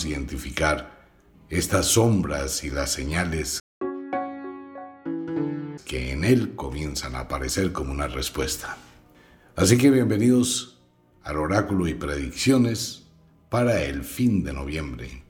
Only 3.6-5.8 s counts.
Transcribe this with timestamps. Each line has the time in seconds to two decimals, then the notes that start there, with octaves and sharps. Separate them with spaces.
3.81 C#4 F#4
4.13 C#4 C#5 F#5
4.44 F#4
4.75 C#5 F#5
5.05 E3 C#4
5.28 E3
5.36 D3 E4 A4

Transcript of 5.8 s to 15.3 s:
que en él comienzan a aparecer como una respuesta. Así que bienvenidos al oráculo y predicciones para el fin de noviembre.